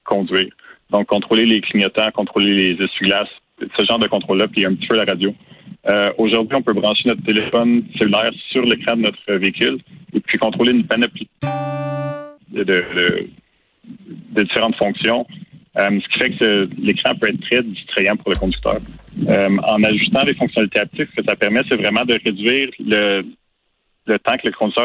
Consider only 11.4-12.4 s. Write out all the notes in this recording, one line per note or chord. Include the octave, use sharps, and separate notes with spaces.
C#3 D4 G5